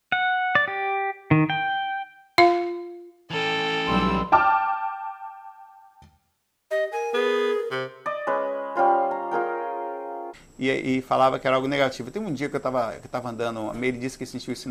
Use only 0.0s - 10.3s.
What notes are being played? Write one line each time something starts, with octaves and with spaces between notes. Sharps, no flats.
F#5
D5
G4
D#3
G5
F4 F5
E3 C#4 A4 G5
B1 G3 C6 E6
G5 A5 D6 F6
G4 D#5
A#4 G#5
B3 G#4
C3 C5
D5 D#5
G#3 C#4 B4
G3 C#4 F4 C5
A#5
F4 G#4 A#4 G5